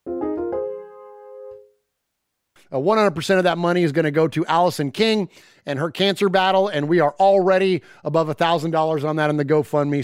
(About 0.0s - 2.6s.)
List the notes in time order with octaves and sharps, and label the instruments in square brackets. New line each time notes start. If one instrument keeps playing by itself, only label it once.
[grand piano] C4 F4
D#4 G#4
F4 A#4
G#4 C5